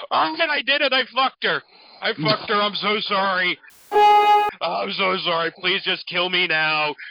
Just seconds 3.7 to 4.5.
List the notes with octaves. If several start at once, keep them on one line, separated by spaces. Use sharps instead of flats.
G#4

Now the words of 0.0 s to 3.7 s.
Oh, and I did it! I fucked her. I fucked her. I'm so sorry.